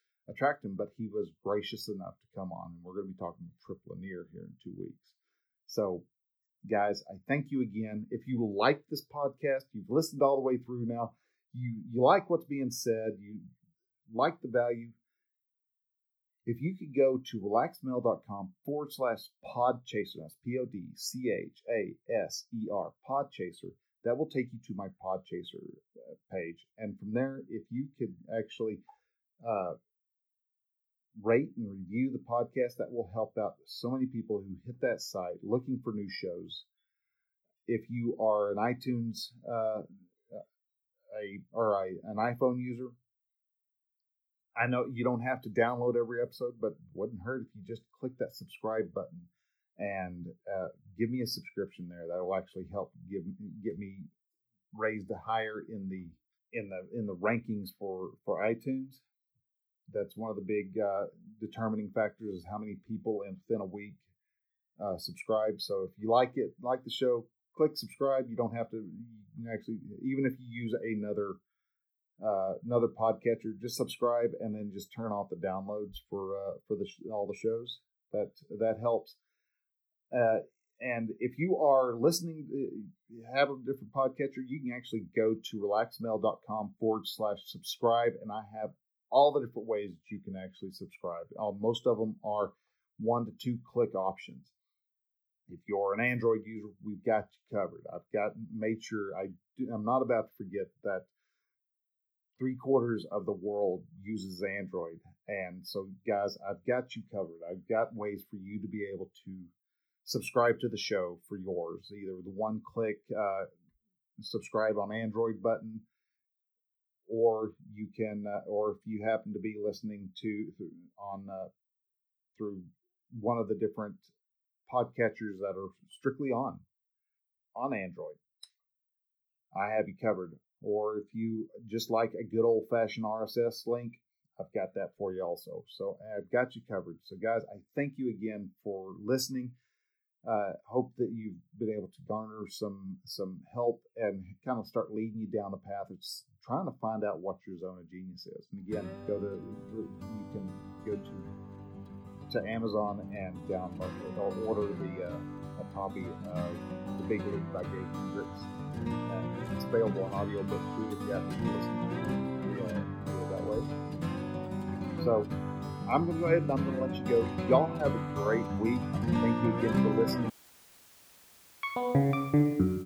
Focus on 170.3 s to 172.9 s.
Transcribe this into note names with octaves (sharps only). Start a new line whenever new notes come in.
C#6
B3
C#3
D6
D3
F#2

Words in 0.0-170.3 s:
attract him. But he was gracious enough to come on, and we're going to be talking to Trip Lanier here in two weeks. So, guys, I thank you again. If you like this podcast, you've listened all the way through now. You you like what's being said. You like the value, if you could go to relaxedmale.com forward slash podchaser, that's P O D C H A S E R, podchaser, that will take you to my podchaser uh, page. And from there, if you could actually uh, rate and review the podcast, that will help out so many people who hit that site looking for new shows. If you are an iTunes uh, a or a, an iPhone user, I know you don't have to download every episode, but wouldn't hurt if you just click that subscribe button and uh, give me a subscription there. That will actually help give get me raised higher in the in the in the rankings for for iTunes. That's one of the big uh, determining factors is how many people within a week uh, subscribe. So if you like it, like the show, click subscribe. You don't have to you actually even if you use another uh, another podcatcher, just subscribe and then just turn off the downloads for uh, for the all the shows. That that helps. Uh, and if you are listening, uh, have a different podcatcher, you can actually go to relaxedmale.com forward slash subscribe, and I have all the different ways that you can actually subscribe. Uh, most of them are one to two click options. If you're an Android user, we've got you covered. I've got made sure I do, I'm not about to forget that three quarters of the world uses Android. And so, guys, I've got you covered. I've got ways for you to be able to subscribe to the show for yours, either the one click uh, subscribe on Android button, or you can, uh, or if you happen to be listening to on uh, through one of the different podcatchers that are strictly on on Android, I have you covered or if you just like a good old fashioned RSS link, I've got that for you also. So I've got you covered. So, guys, I thank you again for listening. Uh, hope that you've been able to garner some some help and kind of start leading you down the path of trying to find out what your zone of genius is. And again, go to you can go to to Amazon and download it or order the uh, a copy of the Big Leap by Gay Hendricks. And it's available on audiobook too if you have to listen to it, that way. So I'm going to go ahead and I'm going to let you go. Y'all have a great week. Thank you again for listening.